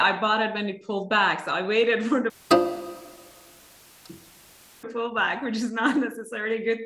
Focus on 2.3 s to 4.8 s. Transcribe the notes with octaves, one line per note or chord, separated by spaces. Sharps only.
D4 F4 C5 D#5 B5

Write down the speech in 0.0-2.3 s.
I bought it when it pulled back. So I waited for the